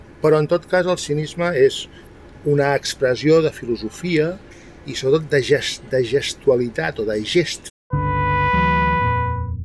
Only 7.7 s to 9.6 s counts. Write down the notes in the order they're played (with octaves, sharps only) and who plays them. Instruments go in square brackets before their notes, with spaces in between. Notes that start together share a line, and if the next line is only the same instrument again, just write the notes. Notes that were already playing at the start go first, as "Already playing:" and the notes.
[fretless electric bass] G1 C#2 D3 [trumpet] B4
[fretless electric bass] D2 E3 F#3
D#1 F2 A#2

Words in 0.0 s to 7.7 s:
Però, en tot cas, el cinisme és una expressió de filosofia i sobretot de, gest, de gestualitat o de gest